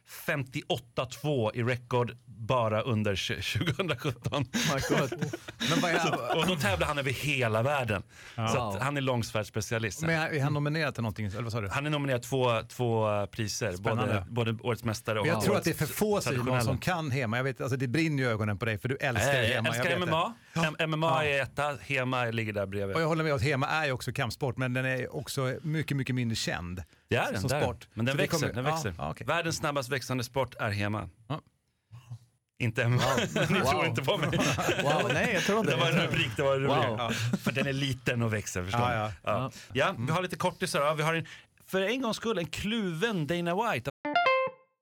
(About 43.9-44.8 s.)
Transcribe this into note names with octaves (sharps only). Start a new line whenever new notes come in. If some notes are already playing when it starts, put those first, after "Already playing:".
D4
F5
C5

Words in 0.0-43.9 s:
58-2 i rekord bara under 2017. My God. Men vad är, Och då tävlar han över hela världen. Så Wow. att han är långfärdsspecialist. men är han nominerad till någonting? Eller vad sa du? Han är nominerad två, två priser, Spännande. både, både Årets Mästare och Jag tror att det är för få Simon som kan hema. Jag vet, alltså det brinner ju i ögonen på dig för du älskar Jag hema. älskar jag MMA. M- MMA är etta, Hema ligger där bredvid. Och jag håller med att hema är ju också kampsport, men den är också mycket, mycket mindre känd. Det är den, som sport. Men den Så växer. kommer- den Ja, växer. ja, okej. Världens snabbast växande sport är Hema. Ja. Inte MMA. Ni tror Wow. inte på mig. Wow, nej jag tror Det var en det. rubrik, det var en rubrik. Wow. Ja. För den är liten och växer, förstår Ja, ni? ja. Ja. ja, vi har lite kortisar. Vi har en, för en gångs skull en kluven Dana White.